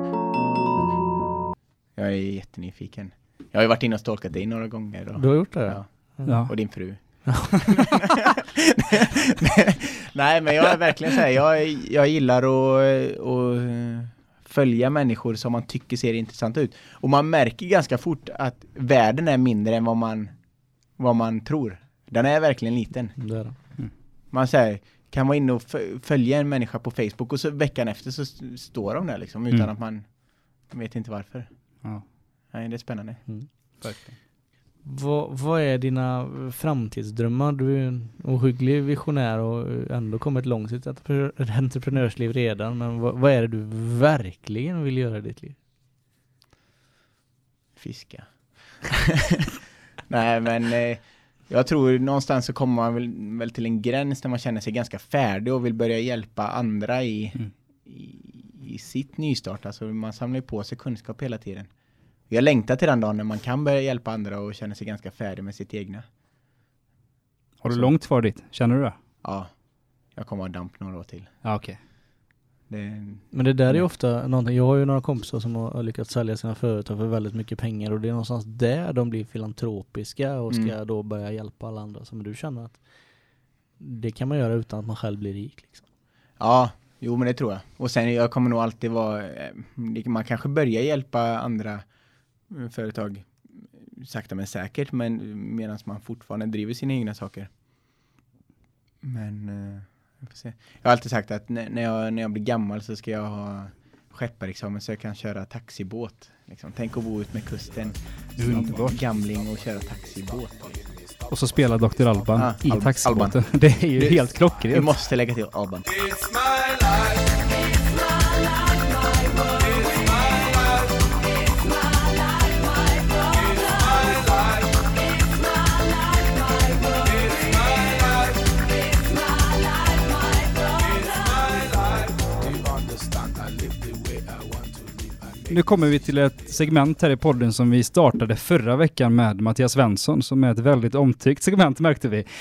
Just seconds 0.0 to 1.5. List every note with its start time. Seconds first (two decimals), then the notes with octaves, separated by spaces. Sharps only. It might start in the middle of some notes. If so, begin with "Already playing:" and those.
Already playing: F3 C#4
0.13 A3 A#5
0.34 B2 A#5
0.55 F#3 A#5
0.66 B5
0.77 F2
0.98 F#3
1.19 F2